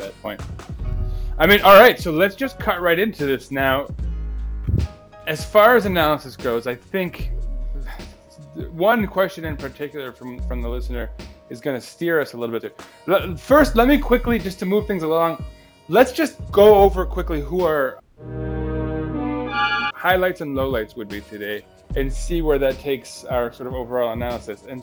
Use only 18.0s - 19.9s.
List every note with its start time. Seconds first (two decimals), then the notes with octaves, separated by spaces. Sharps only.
18.20 B1 D#3 G3
19.10 B3 D4
19.50 G#5 D6 F6 F#6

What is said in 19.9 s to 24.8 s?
highlights and lowlights would be today, and see where that takes our sort of overall analysis. And